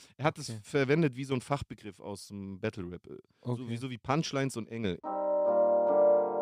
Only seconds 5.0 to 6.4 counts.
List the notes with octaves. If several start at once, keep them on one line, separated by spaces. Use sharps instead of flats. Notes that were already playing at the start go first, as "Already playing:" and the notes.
G3 C4 D#4
A#2 G3 A#3 F4
D3 G3 A#3